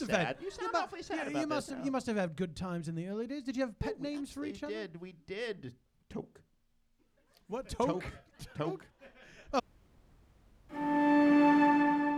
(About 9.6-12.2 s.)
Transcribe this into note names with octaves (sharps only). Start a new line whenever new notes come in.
D4 A5